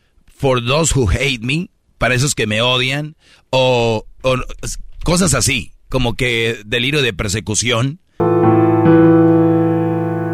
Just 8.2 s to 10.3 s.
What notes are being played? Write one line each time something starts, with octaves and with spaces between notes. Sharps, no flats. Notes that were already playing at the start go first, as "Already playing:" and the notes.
Already playing: A2 E3 F4 A4
A2
E3